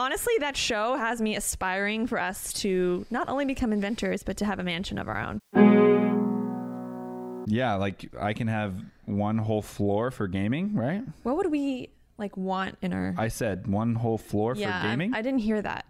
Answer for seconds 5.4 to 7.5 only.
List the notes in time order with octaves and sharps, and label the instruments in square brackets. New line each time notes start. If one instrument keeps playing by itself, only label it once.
[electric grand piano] B2 F#3 B3 [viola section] G#3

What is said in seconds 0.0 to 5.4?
Honestly, that show has me aspiring for us to not only become inventors, but to have a mansion of our own.